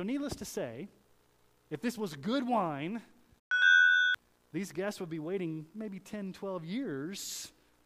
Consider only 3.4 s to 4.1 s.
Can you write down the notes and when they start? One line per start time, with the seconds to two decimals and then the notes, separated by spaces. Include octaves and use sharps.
3.51 F#6
3.62 G6